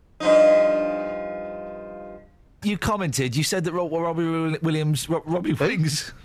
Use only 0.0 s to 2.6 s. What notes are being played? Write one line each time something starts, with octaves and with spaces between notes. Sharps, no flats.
G2 F3 D#4